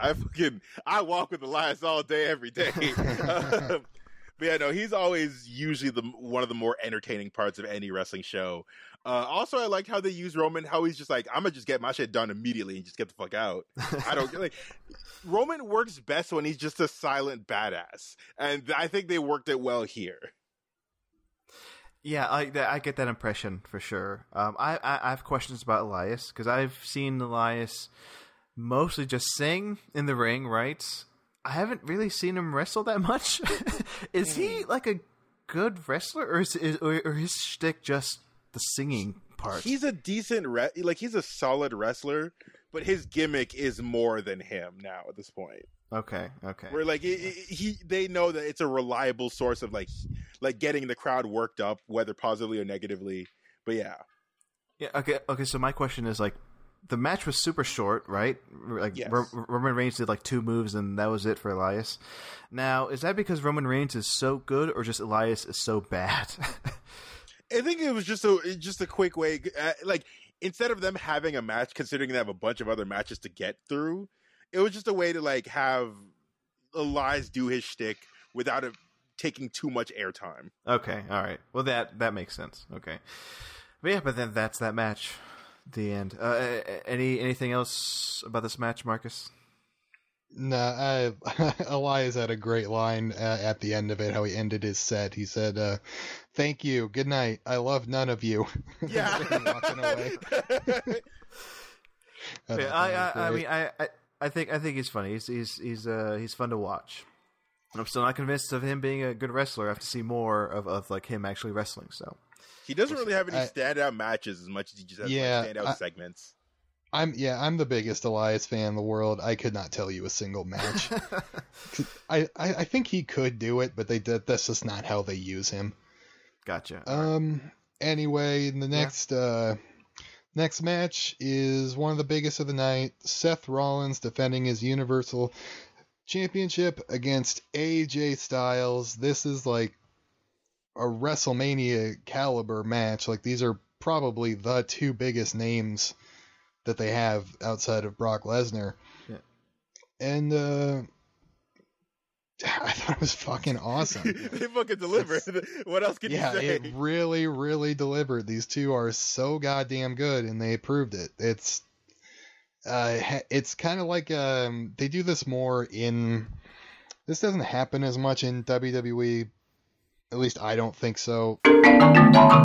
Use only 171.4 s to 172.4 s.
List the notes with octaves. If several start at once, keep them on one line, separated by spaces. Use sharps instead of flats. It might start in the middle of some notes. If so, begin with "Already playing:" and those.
C4 D4 G4 A4 A#4
B3 C#4 D#4 D5 F5
D#3 D5 G#5 A#5 C#6
D3 A3 B3 F4
C#5 E5 G#5 A5 B5 C6
C3 D#3 C#6 D#6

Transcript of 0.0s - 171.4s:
I fucking I walk with Elias all day, every day. Um, but yeah, no, he's always usually the one of the more entertaining parts of any wrestling show. Uh, also, I like how they use Roman. How he's just like, I'm gonna just get my shit done immediately and just get the fuck out. I don't like. Roman works best when he's just a silent badass, and I think they worked it well here. Yeah, I I get that impression for sure. Um, I, I I have questions about Elias because I've seen Elias mostly just sing in the ring, right? I haven't really seen him wrestle that much. is he hmm. like a good wrestler, or is, is or, or his shtick just the singing part? He's a decent re- like he's a solid wrestler, but his gimmick is more than him now at this point. okay, okay. where like it, it- he they know that it's a reliable source of like like getting the crowd worked up whether positively or negatively but yeah Yeah. Okay. Okay. So my question is like, the match was super short, right? Like Yes. Ro- Roman Reigns did like two moves, and that was it for Elias. Now, is that because Roman Reigns is so good, or just Elias is so bad? i think it was just a just a quick way uh, like instead of them having a match considering they have a bunch of other matches to get through it was just a way to like have elias do his shtick without it taking too much airtime okay. All right. Well, that that makes sense. Okay. But yeah, but then that's that match. The end. Uh, a- a- any anything else about this match, Marcus? No, I, Elias had a great line uh, at the end of it. How he ended his set. He said, uh, "Thank you, good night. I love none of you." Yeah. walking away. I Yeah, I, I, I mean, I, I, I think, I think he's funny. He's, he's, he's, uh, he's fun to watch. I'm still not convinced of him being a good wrestler. I have to see more of, of like him actually wrestling. So He doesn't really have any I- standout matches as much as he just has Yeah, like, standout I- segments. I'm yeah, I'm the biggest Elias fan in the world. I could not tell you a single match. I, I I think he could do it, but they did. That's just not how they use him. gotcha. Um. Anyway, the next uh, next match is one of the biggest of the night. Seth Rollins defending his Universal Championship against AJ Styles. This is like a WrestleMania caliber match. Like these are probably the two biggest names that they have outside of Brock Lesnar. Yeah. And uh I thought it was fucking awesome. they fucking delivered. what else can yeah, you say? Yeah, it really, really delivered. These two are so goddamn good, and they proved it. It's, uh, it's kind of like um, they do this more in. This doesn't happen as much in WWE. At least I don't think so.